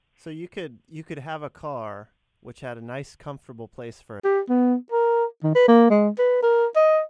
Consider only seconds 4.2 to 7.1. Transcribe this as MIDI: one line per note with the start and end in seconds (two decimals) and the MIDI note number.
4.24 4.40 67
4.49 4.75 59
4.92 5.25 70
5.44 5.52 51
5.55 5.66 71
5.68 5.90 58
5.91 6.09 56
6.19 6.41 71
6.43 6.66 70
6.76 7.00 75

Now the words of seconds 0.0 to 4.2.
So you could you could have a car which had a nice, comfortable place for